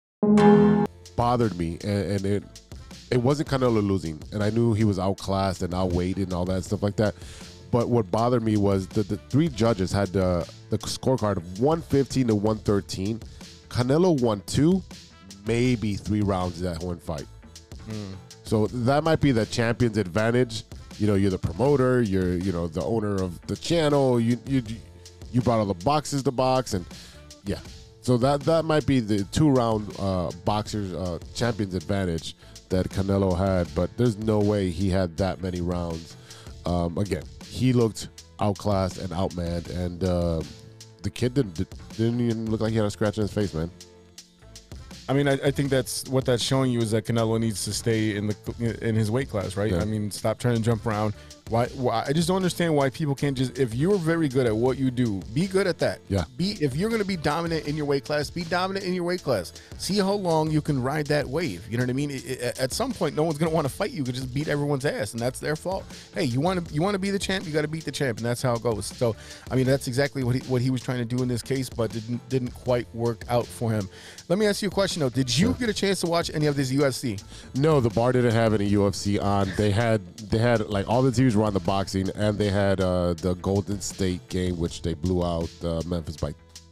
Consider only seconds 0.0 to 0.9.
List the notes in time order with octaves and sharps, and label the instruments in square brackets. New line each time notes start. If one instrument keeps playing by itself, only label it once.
[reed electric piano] D#2 G#3
[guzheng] E2 F4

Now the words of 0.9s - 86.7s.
bothered me, and, and it it wasn't Canelo losing, and I knew he was outclassed and outweighed and all that stuff like that. But what bothered me was that the three judges had the the scorecard of 115 to 113. Canelo won two, maybe three rounds of that one fight. So that might be the champion's advantage. You know, you're the promoter, you're you know the owner of the channel. You you you brought all the boxes to box, and Yeah. So that that might be the two round uh, boxers uh, champions advantage that Canelo had, but there's no way he had that many rounds. Um, again, he looked outclassed and outmanned, and uh, the kid didn't didn't even look like he had a scratch on his face, man. I mean, I, I think that's what that's showing you is that Canelo needs to stay in the in his weight class, right? Yeah. I mean, stop trying to jump around. Why, why? I just don't understand why people can't just. If you're very good at what you do, be good at that. Yeah. Be if you're going to be dominant in your weight class, be dominant in your weight class. See how long you can ride that wave. You know what I mean? It- it- at some point, no one's going to want to fight you. You can just beat everyone's ass, and that's their fault. Hey, you want to you want to be the champ, you got to beat the champ, and that's how it goes. So, I mean, that's exactly what he, what he was trying to do in this case, but didn't didn't quite work out for him. Let me ask you a question though. Did you get a chance to watch any of this UFC? No, the bar didn't have any UFC on. They had they had like all the teams were on the boxing, and they had uh, the Golden State game, which they blew out uh, Memphis by